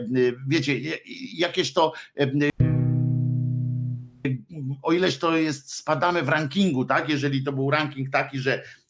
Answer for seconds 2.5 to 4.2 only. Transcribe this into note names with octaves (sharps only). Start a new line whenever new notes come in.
B2 D#3